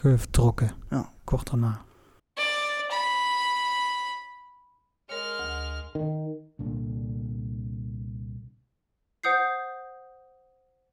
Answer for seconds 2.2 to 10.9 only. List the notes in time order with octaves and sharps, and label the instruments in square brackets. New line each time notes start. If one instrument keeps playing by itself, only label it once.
[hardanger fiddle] D5
B5
[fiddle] G#3 F6 [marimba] A#4 C#5
[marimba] D2
[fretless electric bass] D#3
C2 A#2 D3 D4
[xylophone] C5 F#5 D#6 G6 C7